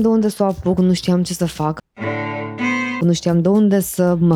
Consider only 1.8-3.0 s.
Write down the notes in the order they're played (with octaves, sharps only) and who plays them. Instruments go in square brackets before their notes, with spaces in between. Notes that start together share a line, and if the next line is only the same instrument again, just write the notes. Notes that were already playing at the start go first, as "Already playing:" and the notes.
[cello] A2 D3
B3 C5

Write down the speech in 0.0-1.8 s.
de unde să o apuc, nu știam ce să fac,